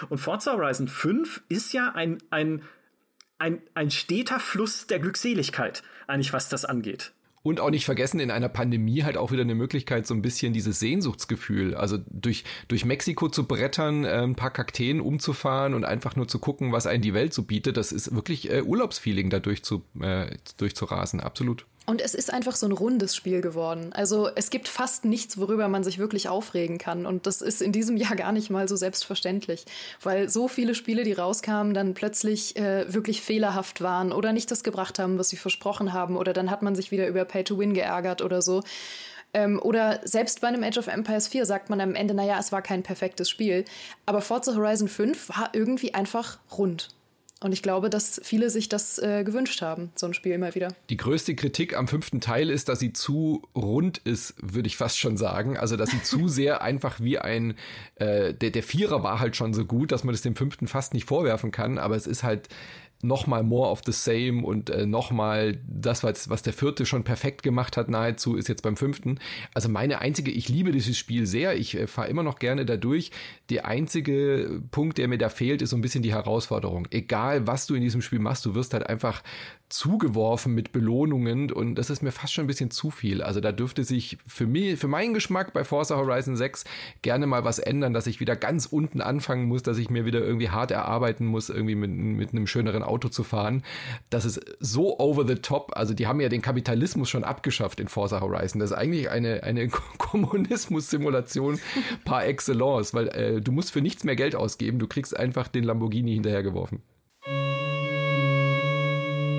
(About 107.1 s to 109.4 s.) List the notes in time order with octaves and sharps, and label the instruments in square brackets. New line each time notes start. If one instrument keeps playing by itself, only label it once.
[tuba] C#3 [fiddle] C#5
[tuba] D3
D3
C#3
D3
D3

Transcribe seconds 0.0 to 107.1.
Und Forza Horizon 5 ist ja ein, ein, ein, ein steter Fluss der Glückseligkeit, eigentlich was das angeht. Und auch nicht vergessen, in einer Pandemie halt auch wieder eine Möglichkeit, so ein bisschen dieses Sehnsuchtsgefühl, also durch, durch Mexiko zu brettern, äh, ein paar Kakteen umzufahren und einfach nur zu gucken, was einen die Welt so bietet. Das ist wirklich äh, Urlaubsfeeling, da durch zu, äh, durchzurasen, absolut. Und es ist einfach so ein rundes Spiel geworden. Also es gibt fast nichts, worüber man sich wirklich aufregen kann. Und das ist in diesem Jahr gar nicht mal so selbstverständlich, weil so viele Spiele, die rauskamen, dann plötzlich äh, wirklich fehlerhaft waren oder nicht das gebracht haben, was sie versprochen haben. Oder dann hat man sich wieder über Pay to Win geärgert oder so. Ähm, oder selbst bei einem Age of Empires 4 sagt man am Ende, naja, es war kein perfektes Spiel. Aber Forza Horizon 5 war irgendwie einfach rund. Und ich glaube, dass viele sich das äh, gewünscht haben, so ein Spiel mal wieder. Die größte Kritik am fünften Teil ist, dass sie zu rund ist, würde ich fast schon sagen. Also, dass sie zu sehr einfach wie ein, äh, der, der Vierer war halt schon so gut, dass man das dem fünften fast nicht vorwerfen kann, aber es ist halt nochmal more of the same und äh, nochmal das, was, was der vierte schon perfekt gemacht hat, nahezu, ist jetzt beim fünften. Also meine einzige, ich liebe dieses Spiel sehr, ich äh, fahre immer noch gerne dadurch. Der einzige Punkt, der mir da fehlt, ist so ein bisschen die Herausforderung. Egal, was du in diesem Spiel machst, du wirst halt einfach zugeworfen mit Belohnungen und das ist mir fast schon ein bisschen zu viel. Also da dürfte sich für mich, für meinen Geschmack bei Forza Horizon 6 gerne mal was ändern, dass ich wieder ganz unten anfangen muss, dass ich mir wieder irgendwie hart erarbeiten muss, irgendwie mit, mit einem schöneren Auto zu fahren. Das ist so over the top. Also die haben ja den Kapitalismus schon abgeschafft in Forza Horizon. Das ist eigentlich eine, eine Kommunismus-Simulation par excellence, weil äh, du musst für nichts mehr Geld ausgeben. Du kriegst einfach den Lamborghini hinterhergeworfen.